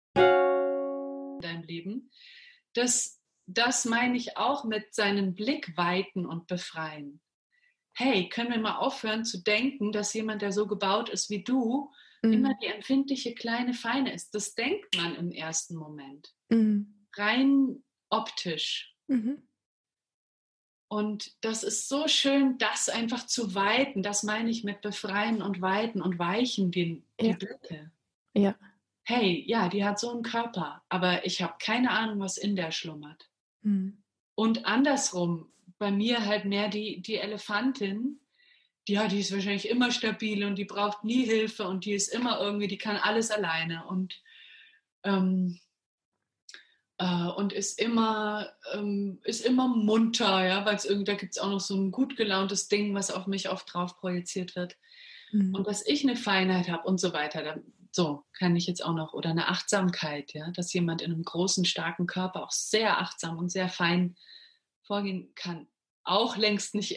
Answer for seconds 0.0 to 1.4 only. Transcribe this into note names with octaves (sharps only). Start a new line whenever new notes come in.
C#4 F#4 F5 F#5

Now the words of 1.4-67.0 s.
deinem Leben. Das, das meine ich auch mit seinen Blick weiten und befreien. Hey, können wir mal aufhören zu denken, dass jemand, der so gebaut ist wie du, mhm. immer die empfindliche kleine Feine ist. Das denkt man im ersten Moment. Mhm. Rein optisch. Mhm. Und das ist so schön, das einfach zu weiten. Das meine ich mit befreien und weiten und weichen die, die ja. Blicke. Ja. Hey, ja, die hat so einen Körper, aber ich habe keine Ahnung, was in der schlummert. Mhm. Und andersrum, bei mir halt mehr die, die Elefantin, ja, die ist wahrscheinlich immer stabil und die braucht nie Hilfe und die ist immer irgendwie, die kann alles alleine und, ähm, äh, und ist immer, ähm, ist immer munter, ja, weil es irgendwie, da gibt es auch noch so ein gut gelauntes Ding, was auf mich oft drauf projiziert wird. Mhm. Und dass ich eine Feinheit habe und so weiter. Da so kann ich jetzt auch noch, oder eine Achtsamkeit, ja, dass jemand in einem großen, starken Körper auch sehr achtsam und sehr fein vorgehen kann. Auch längst nicht